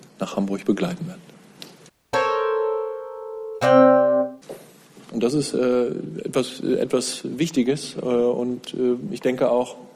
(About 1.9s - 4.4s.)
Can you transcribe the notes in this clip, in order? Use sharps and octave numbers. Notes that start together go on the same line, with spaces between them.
A4 A#4 C5 C#5
C3 C4 D5 G5